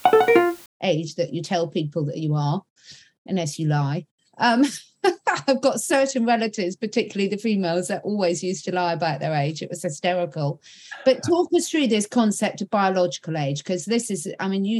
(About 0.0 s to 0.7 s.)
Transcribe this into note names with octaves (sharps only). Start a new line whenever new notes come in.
F#5
A4
F#5
A#4
F4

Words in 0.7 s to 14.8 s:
age that you tell people that you are, unless you lie. Um, I've got certain relatives, particularly the females, that always used to lie about their age. It was hysterical. But talk us through this concept of biological age, because this is, I mean, you